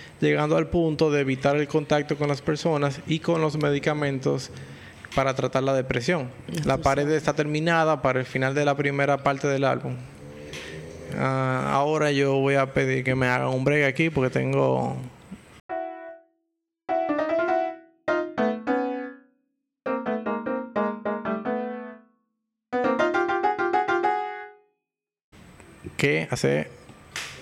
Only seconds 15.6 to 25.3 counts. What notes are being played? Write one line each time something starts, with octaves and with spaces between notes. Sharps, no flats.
E4 F#4
E4 F#4
D4
D#4
E4
F4
E4 F#4
D#4 F4
A3 B3
B3 C#4
A#3 C4
A3 B3
G#3 A#3
A#3 C4
G#3 A#3
G#3 A#3
G3 A3
A3 B3
B3
A#3 C4
D#4 F4
F4 G4
F4 G4
F#4 G#4
F4 G4
F#4 G#4
F4 G4
F#4 G#4